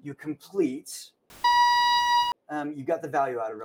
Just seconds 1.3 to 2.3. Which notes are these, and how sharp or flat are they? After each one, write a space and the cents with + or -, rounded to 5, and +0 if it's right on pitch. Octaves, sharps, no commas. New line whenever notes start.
B5 -40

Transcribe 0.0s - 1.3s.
You complete.